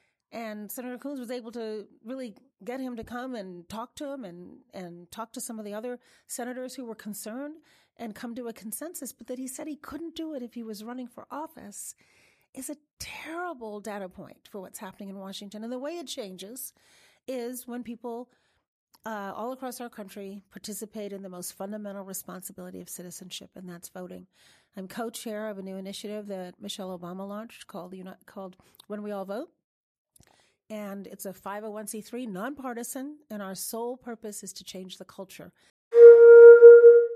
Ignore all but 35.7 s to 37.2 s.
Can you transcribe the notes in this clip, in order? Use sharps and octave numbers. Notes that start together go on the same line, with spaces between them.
A#4